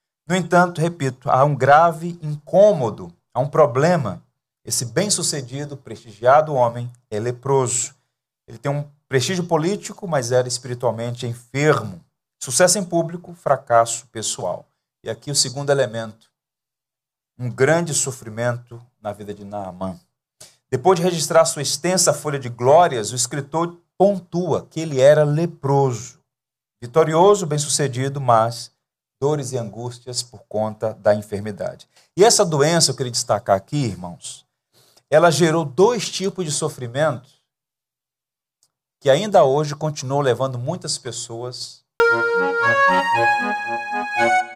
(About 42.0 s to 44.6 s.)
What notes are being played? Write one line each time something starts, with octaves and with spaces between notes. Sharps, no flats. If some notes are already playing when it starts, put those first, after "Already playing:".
Already playing: A#4
A#2
F#3 C#4
A#2 C#5
F#3 C#4 A#5
A#2 G#5
G#3 B3
A#2
G#3 B3
A#2 F#5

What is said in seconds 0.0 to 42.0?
No entanto, repito, há um grave incômodo, há um problema. Esse bem-sucedido, prestigiado homem é leproso. Ele tem um prestígio político, mas era espiritualmente enfermo. Sucesso em público, fracasso pessoal. E aqui o segundo elemento, um grande sofrimento na vida de Naamã. Depois de registrar sua extensa folha de glórias, o escritor pontua que ele era leproso, vitorioso, bem-sucedido, mas dores e angústias por conta da enfermidade. E essa doença, eu queria destacar aqui, irmãos, ela gerou dois tipos de sofrimento que ainda hoje continuam levando muitas pessoas